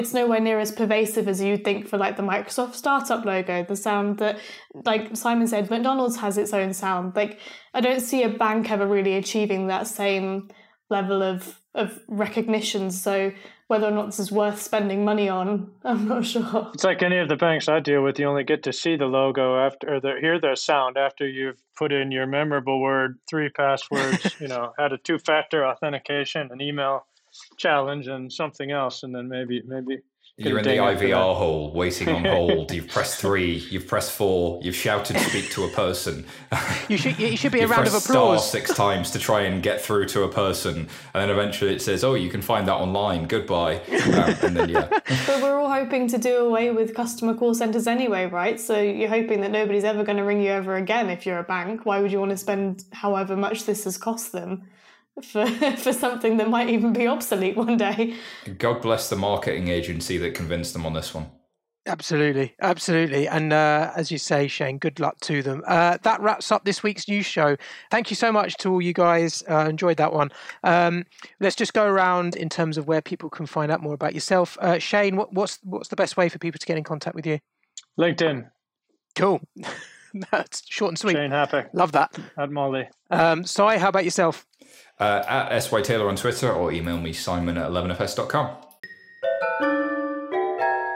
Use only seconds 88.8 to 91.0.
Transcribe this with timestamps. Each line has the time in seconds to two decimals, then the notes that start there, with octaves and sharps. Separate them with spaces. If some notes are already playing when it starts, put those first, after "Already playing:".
88.83 A#6
89.23 C5 C#5 E5
89.41 B4 A5 E6 F#6
89.60 D4 D#4 C#5 D6 A6 D7
90.32 F#4 A4 D#5 F5 G5
90.58 B4 E5 G5 A#5 G#6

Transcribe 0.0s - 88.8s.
It's nowhere near as pervasive as you'd think for like the Microsoft startup logo. The sound that, like Simon said, McDonald's has its own sound. Like I don't see a bank ever really achieving that same level of of recognition. So whether or not this is worth spending money on, I'm not sure. It's like any of the banks I deal with. You only get to see the logo after, or the, hear the sound after you've put in your memorable word, three passwords. you know, had a two-factor authentication, an email challenge, and something else, and then maybe maybe you're in the IVR hole, waiting on hold. You've pressed three. You've pressed four. You've shouted "speak to a person." You should. You should be a round of applause. Star six times to try and get through to a person, and then eventually it says, "Oh, you can find that online. Goodbye." Um, and then yeah. But we're all hoping to do away with customer call centers anyway, right? So you're hoping that nobody's ever going to ring you ever again if you're a bank. Why would you want to spend however much this has cost them? For for something that might even be obsolete one day. God bless the marketing agency that convinced them on this one. Absolutely, absolutely, and uh, as you say, Shane, good luck to them. Uh, that wraps up this week's news show. Thank you so much to all you guys. Uh, enjoyed that one. Um, let's just go around in terms of where people can find out more about yourself. Uh, Shane, what, what's what's the best way for people to get in contact with you? LinkedIn. Cool. That's short and sweet. Shane Happach. Love that. At Mollie. Um, Si, how about yourself? Uh, at SY Taylor on Twitter or email me simon at 11fs.com.